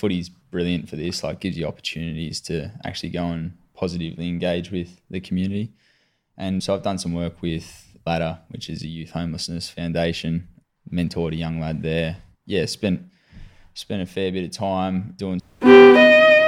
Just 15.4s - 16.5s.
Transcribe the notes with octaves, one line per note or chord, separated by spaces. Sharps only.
B3 G4
D#5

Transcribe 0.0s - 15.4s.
footy's brilliant for this, like gives you opportunities to actually go and positively engage with the community. And so I've done some work with Ladder, which is a youth homelessness foundation, mentored a young lad there. Yeah, spent spent a fair bit of time doing